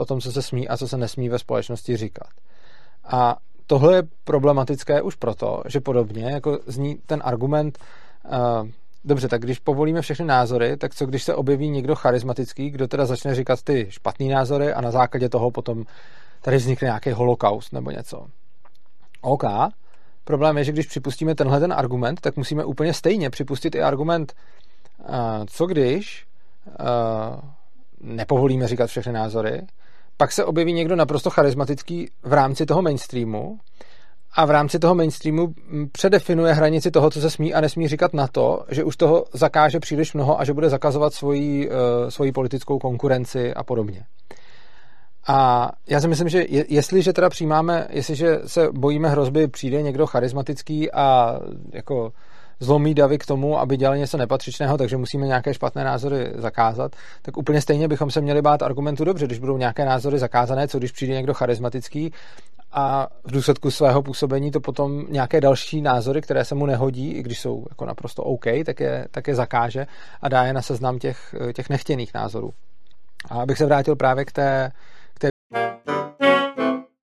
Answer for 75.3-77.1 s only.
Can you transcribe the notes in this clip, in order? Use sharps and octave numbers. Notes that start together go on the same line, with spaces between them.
A#2 G3 A#3
F#2 D3 G3 B3
C#3 F#3 B3 C#4
C3 E3 A3 C4